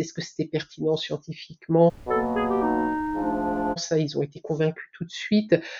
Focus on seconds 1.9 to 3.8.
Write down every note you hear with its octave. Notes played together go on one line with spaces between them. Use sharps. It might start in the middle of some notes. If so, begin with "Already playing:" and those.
B2 F#3 A#3 A4
G#4
G4
D#4
G#2 F3 A3 D4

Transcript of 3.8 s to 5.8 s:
Ça, ils ont été convaincus tout de suite